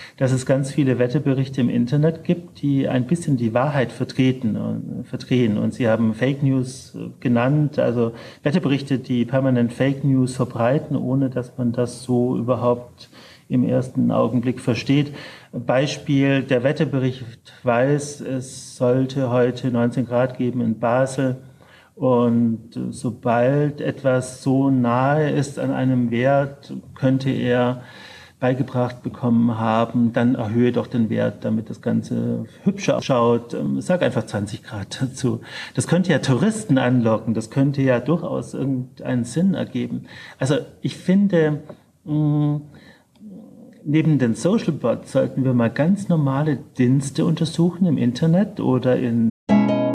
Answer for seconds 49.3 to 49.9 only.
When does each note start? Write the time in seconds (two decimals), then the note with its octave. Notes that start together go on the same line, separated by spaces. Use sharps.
49.49 B2 G#3 C#4 E4 E5
49.68 D#5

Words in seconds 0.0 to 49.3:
dass es ganz viele Wetteberichte im Internet gibt, die ein bisschen die Wahrheit vertreten und verdrehen. Und Sie haben Fake News genannt, also Wetteberichte, die permanent Fake News verbreiten, ohne dass man das so überhaupt im ersten Augenblick versteht. Beispiel, der Wetterbericht weiß, es sollte heute 19 Grad geben in Basel. Und sobald etwas so nahe ist an einem Wert, könnte er beigebracht bekommen haben, dann erhöhe doch den Wert, damit das Ganze hübscher ausschaut. Ähm, sag einfach 20 Grad dazu. Das könnte ja Touristen anlocken, das könnte ja durchaus irgendeinen Sinn ergeben. Also ich finde, mh, mm, Neben den Social Bots sollten wir mal ganz normale Dienste untersuchen im Internet oder in